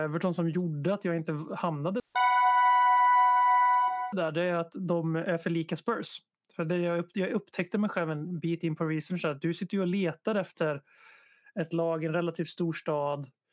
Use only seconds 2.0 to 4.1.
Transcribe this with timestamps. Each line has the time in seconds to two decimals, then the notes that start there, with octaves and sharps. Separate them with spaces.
2.16 F#5 B5